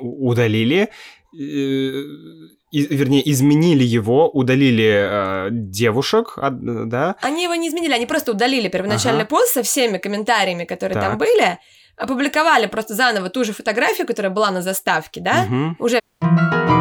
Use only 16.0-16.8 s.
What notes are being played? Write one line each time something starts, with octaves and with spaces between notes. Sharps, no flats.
E3 F3
E5 C#6 F6 B6
B3 F#4 G#4 A#4
E2 B2 D#4 B5 D6 C7